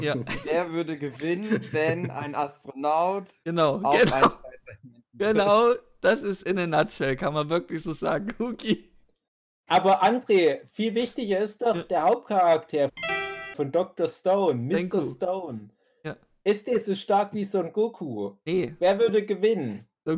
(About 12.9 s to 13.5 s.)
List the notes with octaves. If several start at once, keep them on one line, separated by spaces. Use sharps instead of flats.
C6
E5
G4